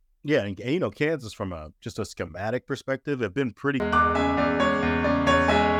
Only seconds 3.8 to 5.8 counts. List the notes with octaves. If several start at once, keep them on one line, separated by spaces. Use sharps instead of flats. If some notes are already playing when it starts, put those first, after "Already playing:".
Already playing: E2 G#3
E2 D6 F#6
C#3 E5 G#5
E2 D5
G#3 C#5
E2
C#3 D5
E2 C#5
G#3 E5 G#5